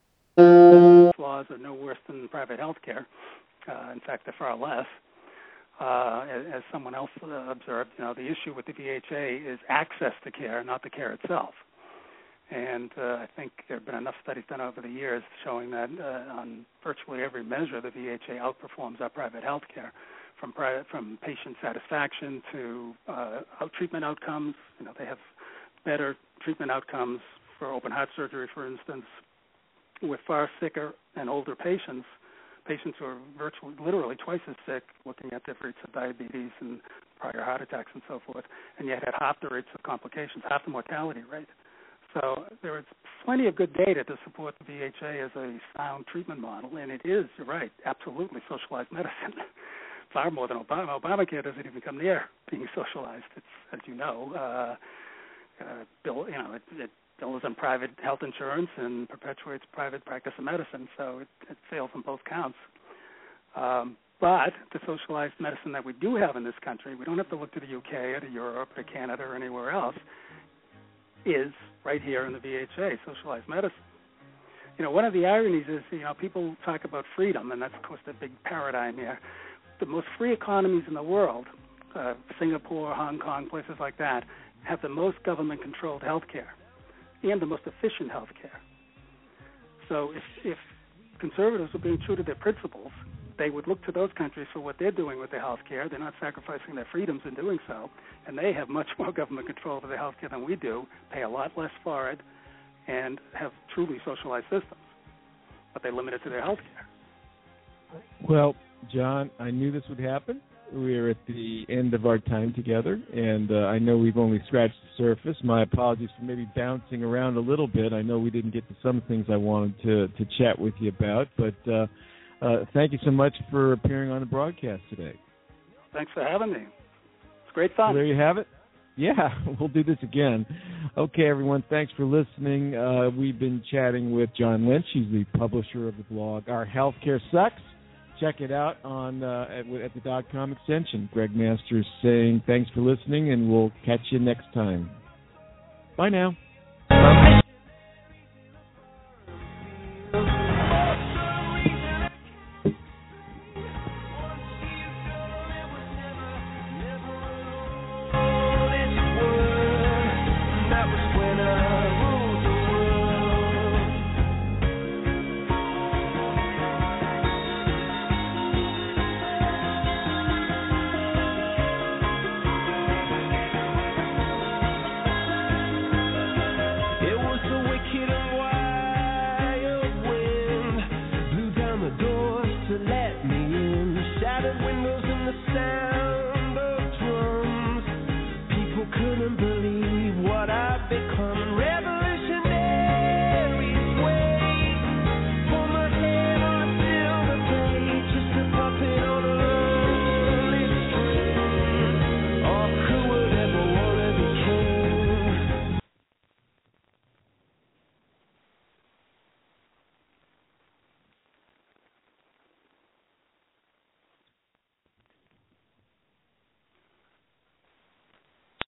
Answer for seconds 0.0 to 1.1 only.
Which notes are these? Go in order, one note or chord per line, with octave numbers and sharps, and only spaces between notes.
F3
F3